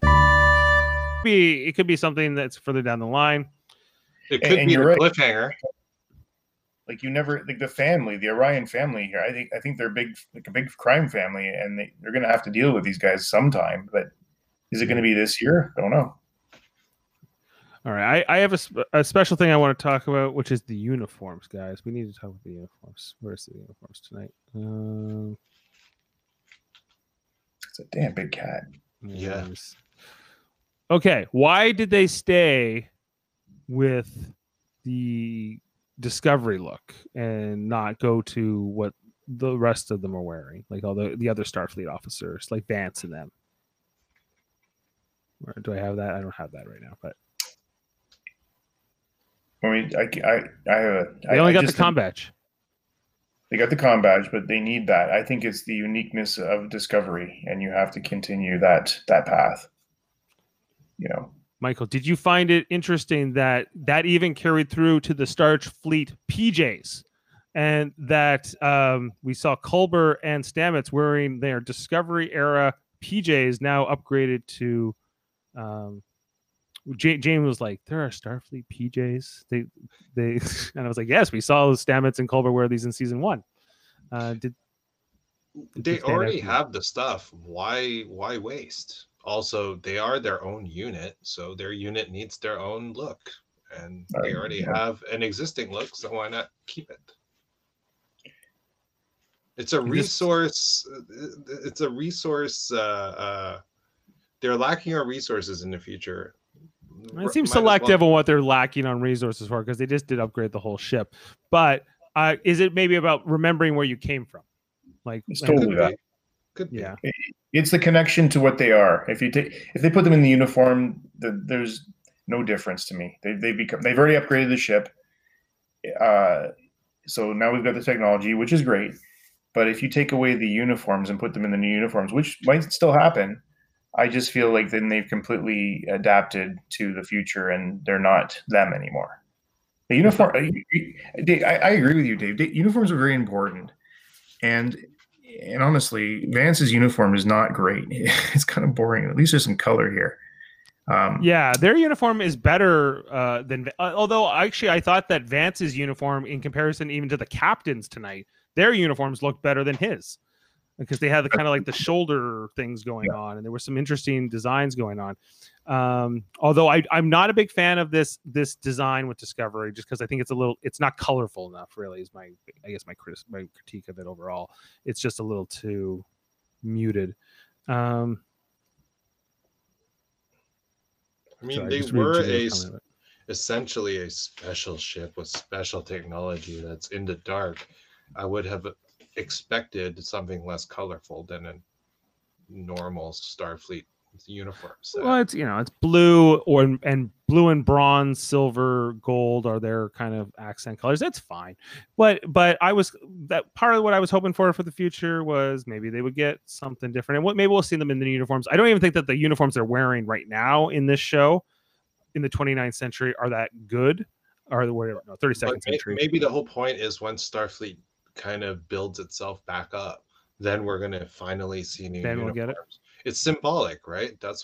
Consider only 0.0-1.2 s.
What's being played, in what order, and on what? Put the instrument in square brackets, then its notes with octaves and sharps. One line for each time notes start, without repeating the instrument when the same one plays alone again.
[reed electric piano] D2 B5 [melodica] D5